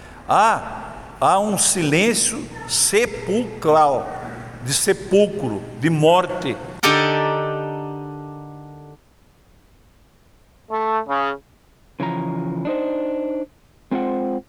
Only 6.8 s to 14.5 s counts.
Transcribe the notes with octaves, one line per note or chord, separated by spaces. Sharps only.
D3 D4 D#4 G4 A4 A#4
A3
C#3
C#3 E3 F3 A#5
D4 D#4 C5
G#3 C4 F4 C5 F#5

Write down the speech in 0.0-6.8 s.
Há, há um silêncio sepulcral, de sepulcro, de morte